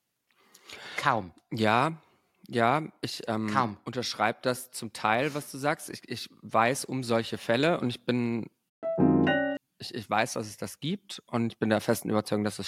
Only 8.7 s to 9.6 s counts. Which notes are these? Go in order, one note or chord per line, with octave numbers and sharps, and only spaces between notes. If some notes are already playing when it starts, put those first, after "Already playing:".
E5
F#2 D#3 G#3 C4 D#4 F4
C#4 D5 G5 F#6 A#6 F7